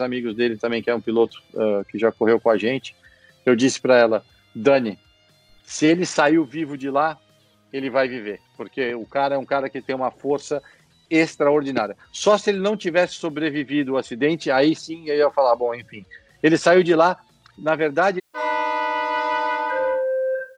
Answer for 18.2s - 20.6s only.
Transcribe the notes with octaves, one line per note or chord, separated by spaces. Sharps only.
D4 D#4 B4
C5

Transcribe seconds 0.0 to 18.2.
amigos dele também, que é um piloto uh, que já correu com a gente, eu disse para ela, Dani, se ele saiu vivo de lá, ele vai viver, porque o cara é um cara que tem uma força extraordinária. Só se ele não tivesse sobrevivido ao acidente, aí sim eu ia falar, bom, enfim. Ele saiu de lá, na verdade,